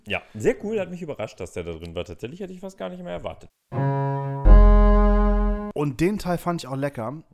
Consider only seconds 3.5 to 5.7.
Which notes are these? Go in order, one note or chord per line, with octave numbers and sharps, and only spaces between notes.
C#3
F1 G#3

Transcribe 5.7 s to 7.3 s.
Und den Teil fand ich auch lecker.